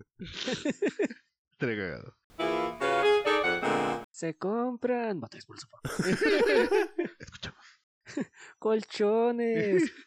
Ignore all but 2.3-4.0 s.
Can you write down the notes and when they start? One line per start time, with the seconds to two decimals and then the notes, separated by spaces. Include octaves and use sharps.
2.40 E3 A#3 E4 F4 G#4
2.81 C#3 F4 F#4 B4 C#5 F5
3.03 G#4
3.25 D#4 G#4 A4 D5
3.44 F2 F#5
3.63 A#2 D3 G#3 A3 B3 C4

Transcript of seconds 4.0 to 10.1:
Se compran batallas por el sofá. Escuchamos. Colchones.